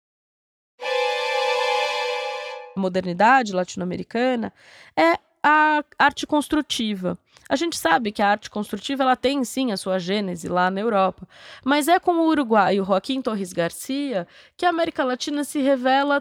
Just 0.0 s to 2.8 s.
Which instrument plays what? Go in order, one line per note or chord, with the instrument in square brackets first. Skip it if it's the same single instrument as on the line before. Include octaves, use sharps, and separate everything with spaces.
[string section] B4 C5 D5 G#5 A5